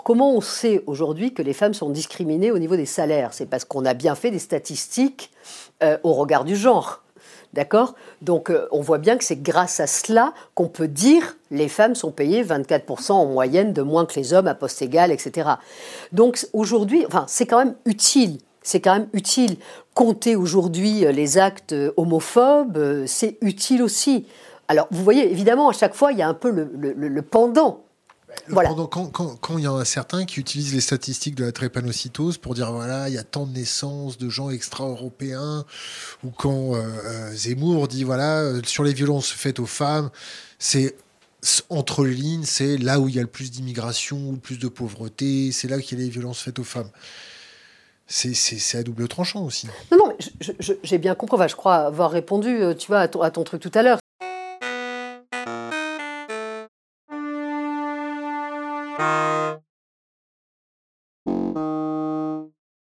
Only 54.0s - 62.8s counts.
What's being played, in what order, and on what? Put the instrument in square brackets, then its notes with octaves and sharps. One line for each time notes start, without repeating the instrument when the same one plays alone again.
[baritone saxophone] F#4
B3
B3
A#2
D#4
D4
A3
[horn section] D4
D#3 F4
[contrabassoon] F#1
D#3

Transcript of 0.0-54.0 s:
Comment on sait aujourd'hui que les femmes sont discriminées au niveau des salaires? C'est parce qu'on a bien fait des statistiques euh, au regard du genre. D'accord? Donc euh, on voit bien que c'est grâce à cela qu'on peut dire les femmes sont payées 24% en moyenne de moins que les hommes à poste égal, etc. Donc aujourd'hui, enfin, c'est quand même utile. C'est quand même utile. Compter aujourd'hui euh, les actes homophobes, c'est utile aussi. Alors, vous voyez, évidemment, à chaque fois, il y a un peu le pendant quand, il y en a certains qui utilisent les statistiques de la trépanocytose pour dire voilà, il y a tant de naissances de gens extra-européens, ou quand euh, euh, Zemmour dit voilà, euh, sur les violences faites aux femmes, c'est entre les lignes, c'est là où il y a le plus d'immigration, le plus de pauvreté, c'est là qu'il y a les violences faites aux femmes. C'est à double tranchant aussi. Non, non, j'ai bien compris. je crois avoir répondu, euh, tu vois, à ton, truc tout à l'heure.